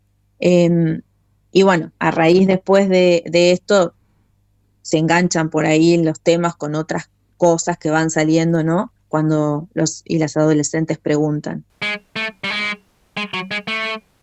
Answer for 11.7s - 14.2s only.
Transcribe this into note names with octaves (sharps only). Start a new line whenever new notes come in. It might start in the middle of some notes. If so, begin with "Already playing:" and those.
G#3
A3
G3
G#3
G#3
F#3
G#3
A3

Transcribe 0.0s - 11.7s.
Em, y bueno, a raíz después de, de esto, se enganchan por ahí en los temas con otras cosas que van saliendo, ¿no? Cuando los y las adolescentes preguntan.